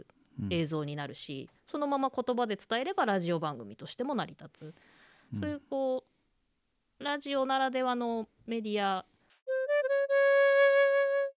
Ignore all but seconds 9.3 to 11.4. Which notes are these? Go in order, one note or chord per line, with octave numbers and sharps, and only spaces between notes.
C5
D5
C5
C#5
C#5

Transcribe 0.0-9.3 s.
ん映像になるし、そのまま言葉で伝えればラジオ番組としても成り立つ、そういうこうラジオならではのメディア